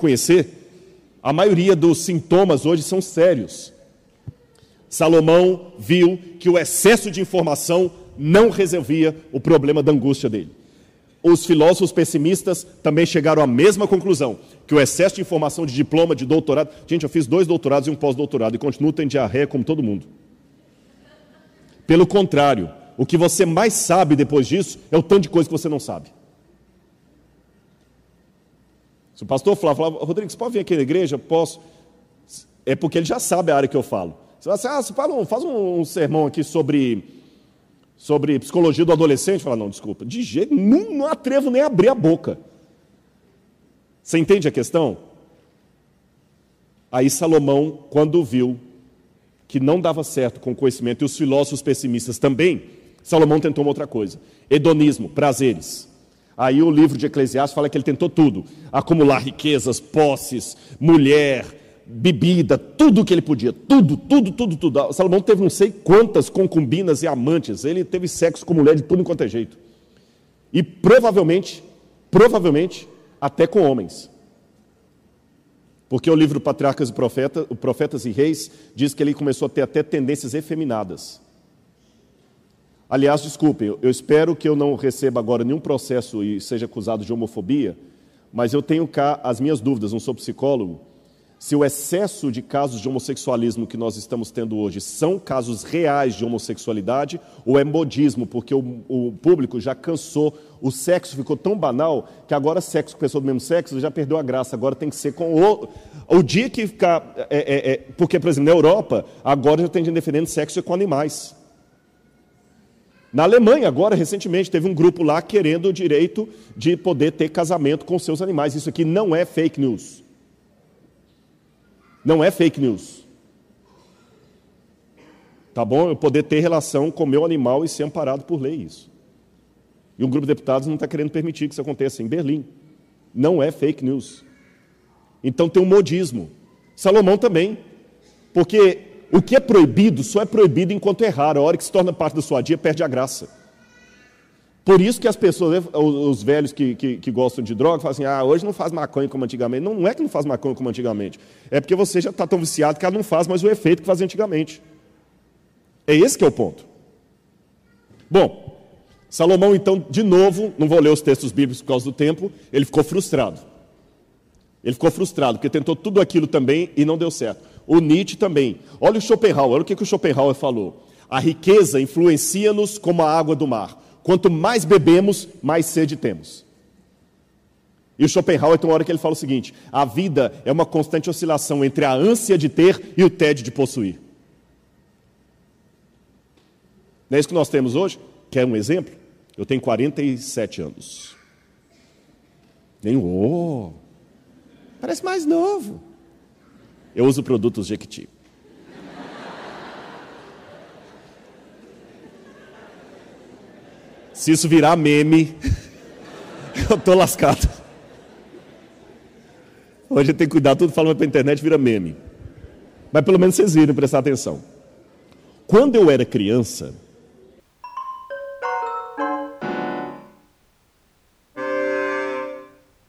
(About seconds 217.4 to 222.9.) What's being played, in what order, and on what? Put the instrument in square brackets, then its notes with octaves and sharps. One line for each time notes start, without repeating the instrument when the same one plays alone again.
[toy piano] B5
C6
C#5
B4 C5 F#5 A#5 C6 C#6
A#4 E6
D4 D#4 A#4 C#5 F#5 C6
[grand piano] D3 F3 F#3 G#3 B3 C#4
[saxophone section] C3 D4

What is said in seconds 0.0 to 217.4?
que conhecer. A maioria dos sintomas hoje são sérios. Salomão viu que o excesso de informação não resolvia o problema da angústia dele. Os filósofos pessimistas também chegaram à mesma conclusão, que o excesso de informação de diploma, de doutorado. Gente, eu fiz dois doutorados e um pós-doutorado e continuo tendo diarreia como todo mundo. Pelo contrário, o que você mais sabe depois disso é o tanto de coisa que você não sabe. Se o pastor falar, falar Rodrigo, você pode vir aqui na igreja? Posso. É porque ele já sabe a área que eu falo. Você vai assim, ah, você fala, faz um, um sermão aqui sobre sobre psicologia do adolescente, fala, não, desculpa, de jeito não, não atrevo nem a abrir a boca. Você entende a questão? Aí Salomão, quando viu que não dava certo com o conhecimento, e os filósofos pessimistas também, Salomão tentou uma outra coisa: hedonismo, prazeres. Aí o livro de Eclesiastes fala que ele tentou tudo: acumular riquezas, posses, mulher, bebida, tudo que ele podia, tudo, tudo, tudo, tudo. Salomão teve não sei quantas concubinas e amantes, ele teve sexo com mulher de tudo enquanto é jeito. E provavelmente, provavelmente, até com homens. Porque o livro Patriarcas e Profetas, Profetas e Reis diz que ele começou a ter até tendências efeminadas. Aliás, desculpem, eu espero que eu não receba agora nenhum processo e seja acusado de homofobia, mas eu tenho cá as minhas dúvidas, não sou psicólogo, se o excesso de casos de homossexualismo que nós estamos tendo hoje são casos reais de homossexualidade ou é modismo, porque o, o público já cansou, o sexo ficou tão banal que agora sexo com pessoa do mesmo sexo já perdeu a graça, agora tem que ser com o. O dia que ficar. É, é, é, porque, por exemplo, na Europa, agora já tem gente defendendo sexo com animais. Na Alemanha, agora, recentemente, teve um grupo lá querendo o direito de poder ter casamento com seus animais. Isso aqui não é fake news. Não é fake news. Tá bom? Eu poder ter relação com meu animal e ser amparado por lei, isso. E um grupo de deputados não está querendo permitir que isso aconteça em Berlim. Não é fake news. Então tem um modismo. Salomão também. Porque o que é proibido só é proibido enquanto é raro. A hora que se torna parte da sua dia, perde a graça. Por isso que as pessoas, os velhos que, que, que, gostam de droga, falam assim: ah, hoje não faz maconha como antigamente. Não, não é que não faz maconha como antigamente. É porque você já está tão viciado que ela não faz mais o efeito que fazia antigamente. É esse que é o ponto. Bom, Salomão, então, de novo, não vou ler os textos bíblicos por causa do tempo, ele ficou frustrado. Ele ficou frustrado, porque tentou tudo aquilo também e não deu certo. O Nietzsche também. Olha o Schopenhauer, olha o que, que o Schopenhauer falou. A riqueza influencia-nos como a água do mar. Quanto mais bebemos, mais sede temos. E o Schopenhauer tem uma hora que ele fala o seguinte: a vida é uma constante oscilação entre a ânsia de ter e o tédio de possuir. Não é isso que nós temos hoje? Quer um exemplo? Eu tenho 47 anos. Nem oh, parece mais novo. Eu uso produtos Jequiti. Se isso virar meme, eu tô lascado. Hoje tenho que cuidar, tudo falando para a internet vira meme. Mas pelo menos vocês viram, prestar atenção. Quando eu era criança,